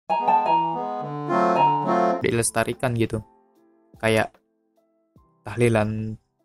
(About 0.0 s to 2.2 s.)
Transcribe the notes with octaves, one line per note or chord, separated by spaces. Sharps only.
G#5 A#5
G#3 B3
G5 A5
E3 G#5 A#5
G#3 B3
D3
F#3 A3 C4 F4
D3 G#5 A#5
F#3 A3 C4 F4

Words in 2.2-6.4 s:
dilestarikan gitu. Kayak tahlilan